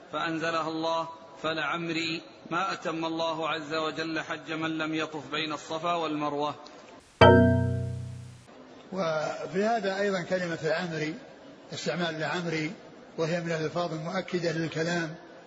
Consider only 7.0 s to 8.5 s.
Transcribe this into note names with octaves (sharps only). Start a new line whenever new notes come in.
F#2 B2 A#4 E5 G6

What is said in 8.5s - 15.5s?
وفي هذا أيضا كلمة العمري استعمال العمري وهي من الالفاظ المؤكده للكلام